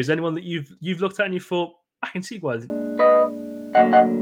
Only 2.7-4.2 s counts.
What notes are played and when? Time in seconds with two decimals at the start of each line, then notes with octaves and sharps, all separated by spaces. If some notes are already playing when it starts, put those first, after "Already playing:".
Already playing: A#2 G#3 D4
2.99 B4 D#5
3.74 D2 D3 F#3 A#3 D#5 F#5
3.93 D#5 F#5